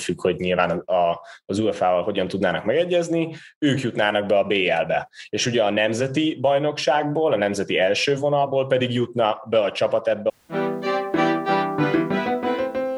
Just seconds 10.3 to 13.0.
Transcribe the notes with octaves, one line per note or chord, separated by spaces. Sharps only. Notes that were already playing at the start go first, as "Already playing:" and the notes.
E3 G3 B3
C4 G4 D5
E3 G3 B3 E4 G4 D5
E3 G3 D4 G4
D3 G3 B3 F4 B4
E3
G3 B3 E4 B4 E5
B3
A3 B3 C4 E4 B4
C4
C4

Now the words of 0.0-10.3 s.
függ, hogy nyilván a, az UEFA-val hogyan tudnának megegyezni, ők jutnának be a BL-be. És ugye a nemzeti bajnokságból, a nemzeti első vonalból pedig jutna be a csapat ebbe